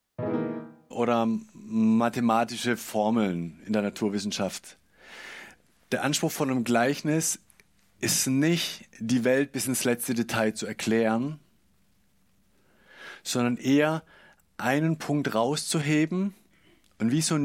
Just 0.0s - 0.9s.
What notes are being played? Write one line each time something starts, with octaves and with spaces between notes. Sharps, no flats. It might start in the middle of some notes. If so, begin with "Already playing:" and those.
B2 D#3 E3 G#3 A#3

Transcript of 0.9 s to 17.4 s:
oder mathematische Formeln in der Naturwissenschaft. Der Anspruch von einem Gleichnis ist nicht, die Welt bis ins letzte Detail zu erklären, sondern eher einen Punkt rauszuheben und wie so ein